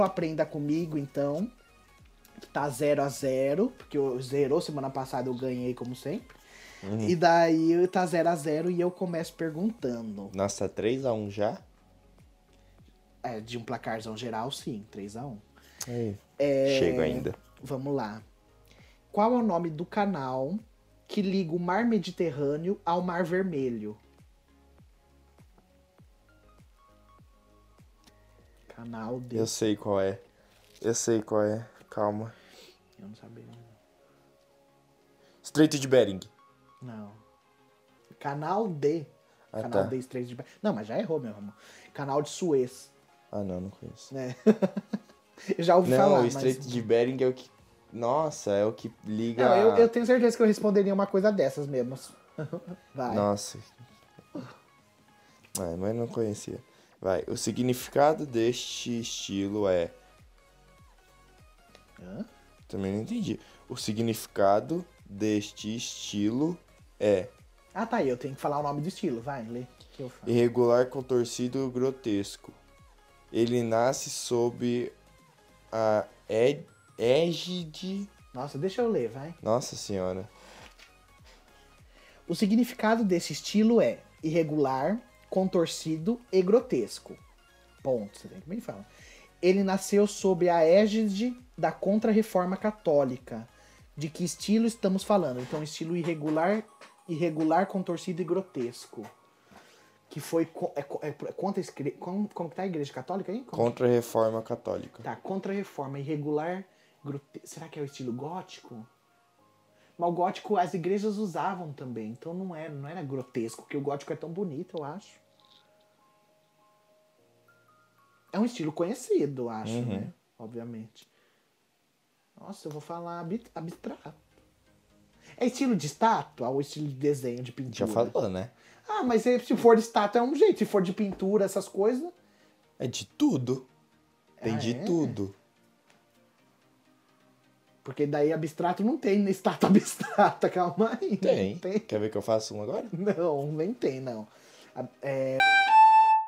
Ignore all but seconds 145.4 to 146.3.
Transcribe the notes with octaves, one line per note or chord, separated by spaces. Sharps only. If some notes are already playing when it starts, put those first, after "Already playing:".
Already playing: G5
A5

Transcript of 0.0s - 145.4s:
Aprenda Comigo, então. Que tá 0 a 0 porque eu zerou semana passada, eu ganhei como sempre. E daí tá 0 a 0 e eu começo perguntando. Nossa, 3x1 já? É, de um placarzão geral, sim, 3 a 1 Aí. É, Chego ainda. Vamos lá. Qual é o nome do canal que liga o Mar Mediterrâneo ao Mar Vermelho? Canal de. Eu sei qual é. Eu sei qual é. Calma. Eu não sabia. Estreito de Bering. Não. Canal D. Ah, Canal tá. D Estreito de Be- Não, mas já errou, meu irmão. Canal de Suez. Ah, não, não conheço. Eu já ouvi Não, falar. o mas- Estreito de Bering é o que. Nossa, é o que liga. Não, eu, eu tenho certeza que eu responderia uma coisa dessas mesmo. Vai. Nossa. É, mas não conhecia. Vai. O significado deste estilo é. Hã? Também não entendi. O significado deste estilo é Ah, tá aí. Eu tenho que falar o nome do estilo. Vai, lê. Que eu falo. irregular, contorcido, grotesco. Ele nasce sob a égide. Nossa, deixa eu ler, vai. Nossa senhora. O significado desse estilo é irregular, contorcido e grotesco. Ponto. Você tem que me falar. Ele nasceu sob a égide da Contra-Reforma Católica. De que estilo estamos falando? Então, estilo irregular, irregular, contorcido e grotesco. Que foi co- é, co- é, contra a como, como que tá a igreja católica aí? Como- Contra a reforma católica. Tá, contra-reforma, irregular, grote... será que é o estilo gótico? Mas o gótico as igrejas usavam também, então não era, não era grotesco, porque o gótico é tão bonito, eu acho. É um estilo conhecido, eu acho, né? Obviamente. Nossa, eu vou falar abstrato. É estilo de estátua ou estilo de desenho de pintura? Já falou, né? Ah, mas se se for de estátua é um jeito, se for de pintura, essas coisas. É de tudo. Tem Ah, de é? tudo. Porque daí abstrato não tem estátua abstrata, calma aí. Tem. Tem. Quer ver que eu faço um agora? Não, nem tem, não. A- é,